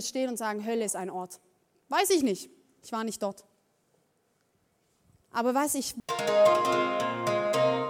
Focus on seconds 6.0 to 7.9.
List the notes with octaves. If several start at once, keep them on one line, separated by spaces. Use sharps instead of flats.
F4 A#4
G#3
D#4 G#4
A#2 F4
G#4
C4 F4
G#3
A#2
G#3
C3 A#3 D#4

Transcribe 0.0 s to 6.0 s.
stehen und sagen, Hölle ist ein Ort. Weiß ich nicht. Ich war nicht dort. Aber was ich